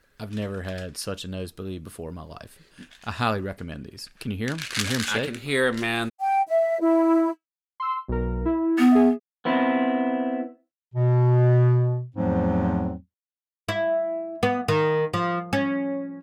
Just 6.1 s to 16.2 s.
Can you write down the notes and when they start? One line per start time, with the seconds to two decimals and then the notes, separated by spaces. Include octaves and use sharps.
6.20 G5
6.48 E5
6.81 E4
7.80 C6 E6
8.08 B1 A#4
8.45 E4
8.78 B3
8.92 G#4 E5
9.45 B3 C4 E4
10.95 B2
12.17 E2 G#2 F3 F#3 A3 C4
13.69 E4
14.43 B3
14.68 D#3
15.13 F3
15.53 C#4